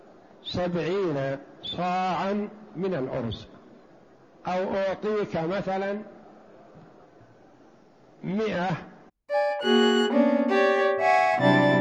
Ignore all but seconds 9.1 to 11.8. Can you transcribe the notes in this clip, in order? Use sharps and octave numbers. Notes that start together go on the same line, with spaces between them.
D5 G#5
A#3 F#4 G#4 F#6
A#3 B3 C#4 D4
G4 C#5 D5
E5 F#5 G#5 C#6
C3 F#3 G3 D4 E4 A6